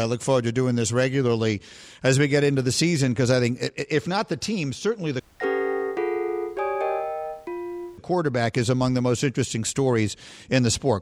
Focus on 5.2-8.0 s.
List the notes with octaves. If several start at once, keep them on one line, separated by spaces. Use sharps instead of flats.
C#4 G4 A4 B4 F#5 A#6
F4 G#4 A4 F#5
F#4 G4 C#5 D5 G#5 D#6
A#4 D#5 G5
F4